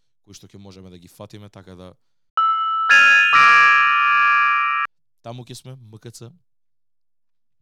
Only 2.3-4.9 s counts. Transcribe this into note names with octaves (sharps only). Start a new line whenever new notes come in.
E6
F6 G#6 A6 D#7 F7
D6 E6 F6 A#6 D7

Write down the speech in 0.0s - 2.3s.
кои што ќе можеме да ги фатиме, така да